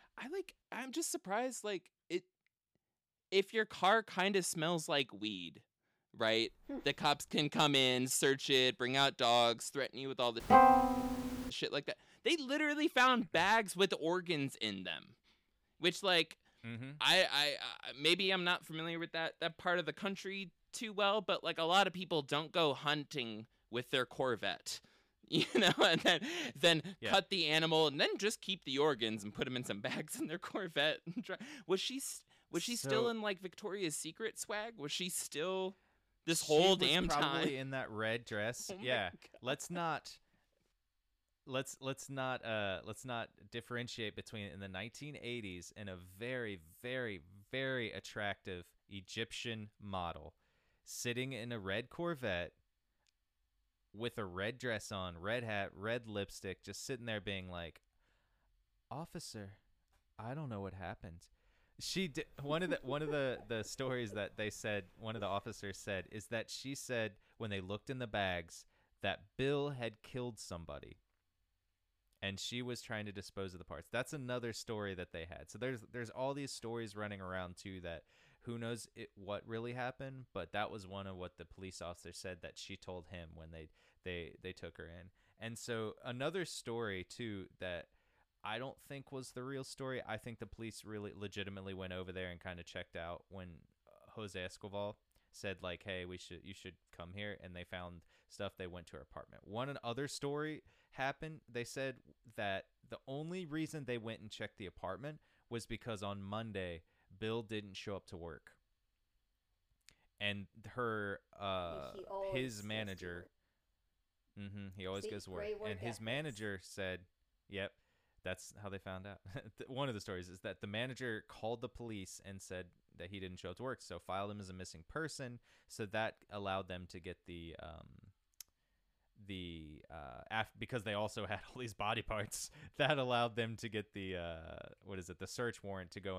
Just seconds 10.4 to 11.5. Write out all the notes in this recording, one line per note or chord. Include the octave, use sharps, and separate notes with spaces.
B3 C4 C5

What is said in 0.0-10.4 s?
I like I'm just surprised like it if your car kind of smells like weed, right? the cops can come in, search it, bring out dogs, threaten you with all the